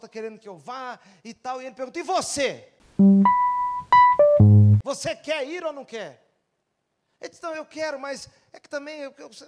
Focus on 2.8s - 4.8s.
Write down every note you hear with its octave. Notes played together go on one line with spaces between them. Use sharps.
G3
B5
B5
D5
G#2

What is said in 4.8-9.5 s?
Você quer ir ou não quer? Ele disse, não, eu quero, mas é que também, eu, eu,